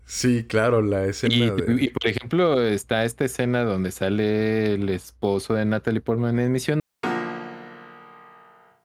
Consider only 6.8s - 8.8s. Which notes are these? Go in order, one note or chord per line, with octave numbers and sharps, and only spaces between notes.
B1 D3 F3 A#3 F#5 A#5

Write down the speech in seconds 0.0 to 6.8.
Sí, claro, la escena y, de... y, por ejemplo, está esta escena donde sale el esposo de Natalie Portman en emisión,